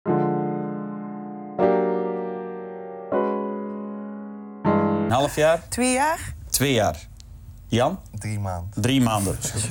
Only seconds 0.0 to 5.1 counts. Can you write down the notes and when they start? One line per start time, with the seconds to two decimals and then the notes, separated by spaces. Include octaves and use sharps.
0.06 D3 F3 G#3
1.59 F#3 A#3 D4 G4
3.12 G#3 C#4 F#4 B4
4.65 G2 E3 G#3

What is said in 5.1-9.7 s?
half jaar? twee jaar? Twee jaar. Jan? Drie maanden. Drie maanden.